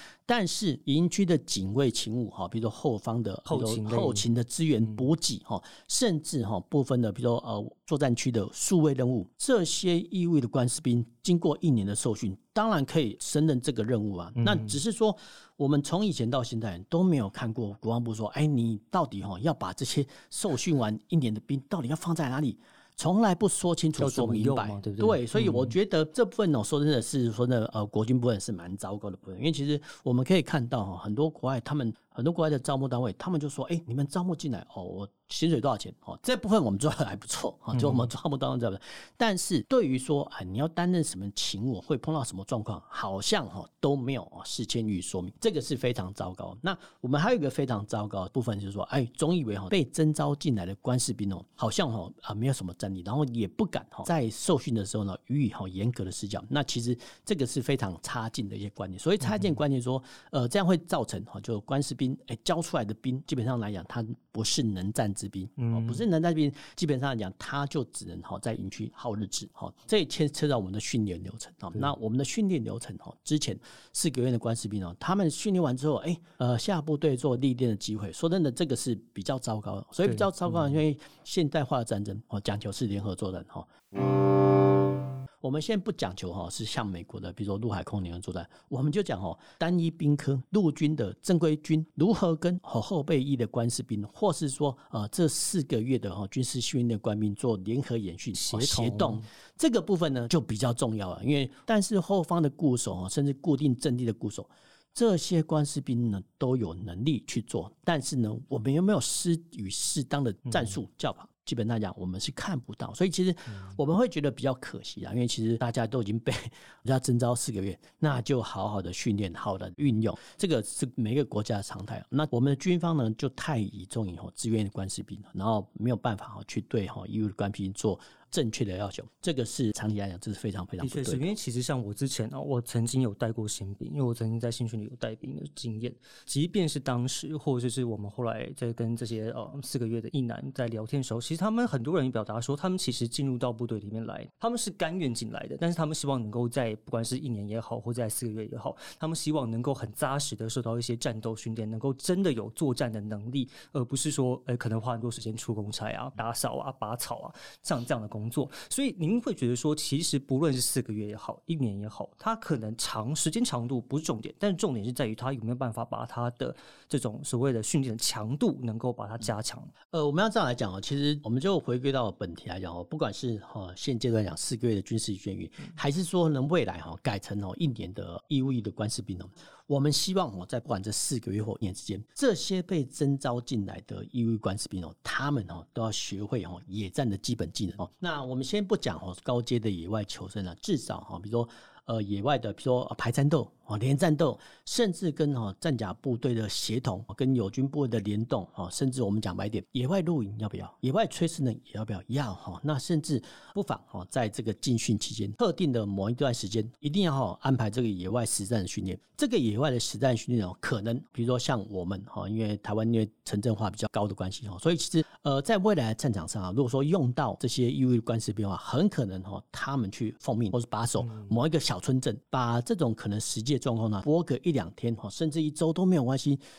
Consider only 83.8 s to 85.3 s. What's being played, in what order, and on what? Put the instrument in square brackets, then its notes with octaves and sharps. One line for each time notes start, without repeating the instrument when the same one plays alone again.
[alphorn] G2 [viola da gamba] C3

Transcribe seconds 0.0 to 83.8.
但是营区的警卫勤务哈，比如说后方的后勤后勤的资源补给哈，甚至哈部分的比如说呃作战区的数位任务，这些义务的官士兵，经过一年的受训。当然可以胜任这个任务啊，那只是说，我们从以前到现在都没有看过国防部说，哎，你到底哈要把这些受训完一年的兵，到底要放在哪里？从来不说清楚、说明白，对不对？对，所以我觉得这部分呢，说真的是说呢，呃，国军部分是蛮糟糕的部分，因为其实我们可以看到哈，很多国外他们。很多国外的招募单位，他们就说：“哎，你们招募进来哦，我薪水多少钱？哦，这部分我们做的还不错啊，就我们招募当中这样的。但是对于说啊，你要担任什么勤务，会碰到什么状况，好像哈都没有事先予以说明，这个是非常糟糕。那我们还有一个非常糟糕的部分，就是说，哎，总以为哈被征召进来的官士兵哦，好像哈啊没有什么战力，然后也不敢哈在受训的时候呢予以哈严格的施教。那其实这个是非常差劲的一些观念。所以差劲观念说，呃，这样会造成哈就官士兵。兵哎，教出来的兵基本上来讲，他不是能战之兵，嗯，不是能战之兵，基本上来讲，他就只能哈在营区耗日子，哈，这牵扯到我们的训练流程啊。那我们的训练流程哈，之前四个月的官士兵哦，他们训练完之后，哎，呃，下部队做历练的机会，说真的，这个是比较糟糕的，所以比较糟糕，因为现代化的战争哦，讲求是联合作战哈。